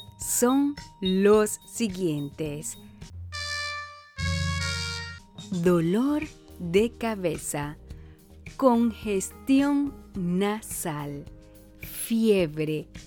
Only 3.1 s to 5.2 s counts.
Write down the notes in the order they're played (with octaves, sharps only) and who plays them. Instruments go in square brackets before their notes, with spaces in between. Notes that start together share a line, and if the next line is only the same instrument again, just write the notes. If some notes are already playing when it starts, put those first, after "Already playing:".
Already playing: [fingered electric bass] F2
[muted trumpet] D5
[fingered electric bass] F2 C#3 E3 [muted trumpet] C#5
[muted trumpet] A#4